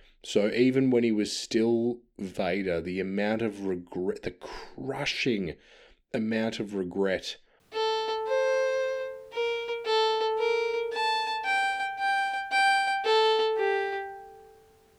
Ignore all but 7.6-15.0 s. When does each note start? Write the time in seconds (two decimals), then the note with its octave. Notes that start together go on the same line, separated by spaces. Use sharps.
7.73 A4
8.27 C5
9.33 A#4
9.85 A4
10.38 A#4
10.92 A5
11.45 G5
11.99 G5
12.52 G5
13.04 A4
13.57 G4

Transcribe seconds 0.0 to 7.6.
so even when he was still Vader, the amount of regret, the crushing amount of regret